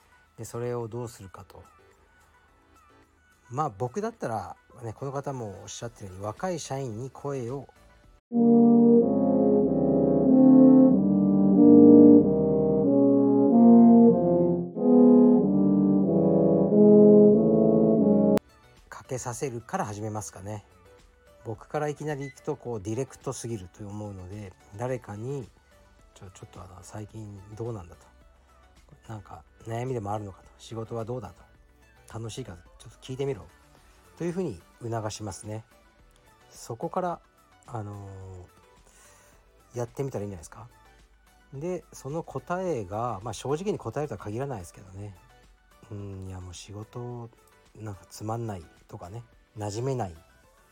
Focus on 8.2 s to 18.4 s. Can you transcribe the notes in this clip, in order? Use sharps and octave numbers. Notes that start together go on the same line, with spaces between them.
D3 G3 A#3
F2 C#3 F3 G#3 C4
D2 C#3 E3 G3 C4
D3 F3 A3 C4
D#2 D3 G3
G#2 D#3 G3 A#3 D4
D2 C3 D#3 G3
B2 G#3 C#4
C3 F3 A#3
E2 C3 F3
F3 G#3 B3
D#2 D3 G3
F#2 C#3 E3 G3
C3 E3 G#3 C4
D#2 C#3 E3 A3
F#2 D#3 G#3 C#4